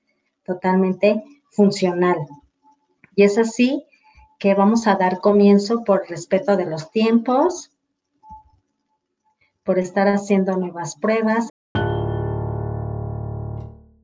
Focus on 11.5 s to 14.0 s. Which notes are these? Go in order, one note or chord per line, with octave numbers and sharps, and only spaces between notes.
D1 F4 A5 F#6 G7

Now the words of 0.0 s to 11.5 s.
totalmente funcional. Y es así que vamos a dar comienzo por respeto de los tiempos, por estar haciendo nuevas pruebas.